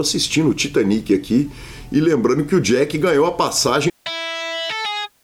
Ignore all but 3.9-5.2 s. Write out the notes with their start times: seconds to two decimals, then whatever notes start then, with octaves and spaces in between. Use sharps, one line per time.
4.07 E4
4.70 A4
4.86 G#4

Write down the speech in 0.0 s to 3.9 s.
assistindo o Titanic aqui e lembrando que o Jack ganhou a passagem